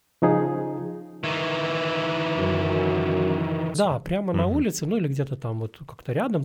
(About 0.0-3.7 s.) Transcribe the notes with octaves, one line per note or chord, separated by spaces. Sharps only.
C#3 F3 D#4 G#4
D#3 E3
F#2